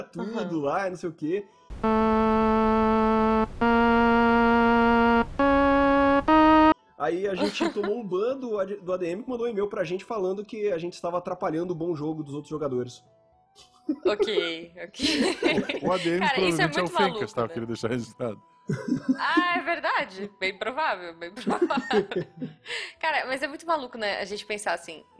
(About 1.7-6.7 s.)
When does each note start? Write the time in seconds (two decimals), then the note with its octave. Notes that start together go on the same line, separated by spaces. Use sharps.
1.84 A3
3.61 A#3
5.39 C#4
6.28 D#4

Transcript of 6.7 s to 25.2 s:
Aí a gente tomou um ban do, do ADM que mandou um e-mail pra gente falando que a gente estava atrapalhando o bom jogo dos outros jogadores. Ok, ok. O, ADM Cara, provavelmente é, é o Fencas, tá? Né? Queria deixar registrado. Ah, é verdade. Bem provável, bem provável. Cara, mas é muito maluco, né? A gente pensar assim,